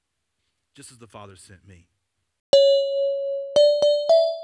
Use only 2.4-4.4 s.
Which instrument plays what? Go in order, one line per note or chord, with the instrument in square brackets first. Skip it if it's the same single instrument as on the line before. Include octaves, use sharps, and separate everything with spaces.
[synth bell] C#5
D5
D5
E5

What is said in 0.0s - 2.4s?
just as the Father sent me.